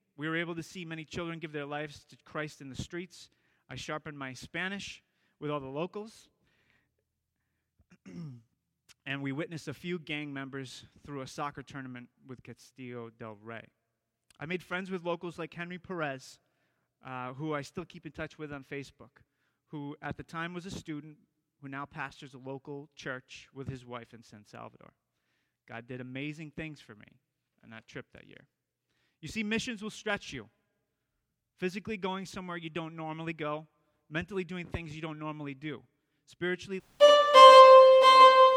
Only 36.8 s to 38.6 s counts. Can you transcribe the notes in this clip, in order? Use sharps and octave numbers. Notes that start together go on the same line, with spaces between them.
D5
C5
C5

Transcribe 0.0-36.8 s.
We were able to see many children give their lives to Christ in the streets. I sharpened my Spanish with all the locals. and we witnessed a few gang members through a soccer tournament with Castillo del Rey. I made friends with locals like Henry Perez, uh, who I still keep in touch with on Facebook, who at the time was a student, who now pastors a local church with his wife in San Salvador. God did amazing things for me on that trip that year. You see, missions will stretch you. Physically going somewhere you don't normally go, mentally doing things you don't normally do, spiritually